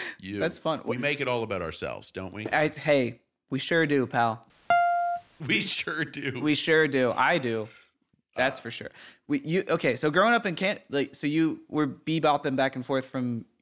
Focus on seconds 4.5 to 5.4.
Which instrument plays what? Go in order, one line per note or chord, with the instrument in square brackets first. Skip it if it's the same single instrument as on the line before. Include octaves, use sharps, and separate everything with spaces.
[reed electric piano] F5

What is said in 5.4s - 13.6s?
We sure do. We sure do. I do. That's for sure. We you okay? So growing up in Can, like, so you were bebopping back and forth from